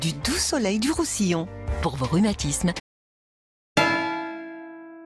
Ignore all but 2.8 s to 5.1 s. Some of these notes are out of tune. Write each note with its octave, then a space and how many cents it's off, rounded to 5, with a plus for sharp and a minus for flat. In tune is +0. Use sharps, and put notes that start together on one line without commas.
E4 +0 F5 -15 A5 -30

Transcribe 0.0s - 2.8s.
du doux soleil du Roussillon. Pour vos rhumatismes,